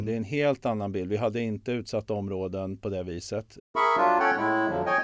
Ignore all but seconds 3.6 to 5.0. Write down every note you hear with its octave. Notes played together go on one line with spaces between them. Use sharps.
G#4 A#4 E5 B5 C#6
F#3 D4 F4
C#4 A4 C#5 F#5 G5
A2 G#3 E4
F2 D3 F3 F#3
C#5 D#5 G5 G#5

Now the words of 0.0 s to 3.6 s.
Det är en helt annan bild. Vi hade inte utsatta områden på det viset.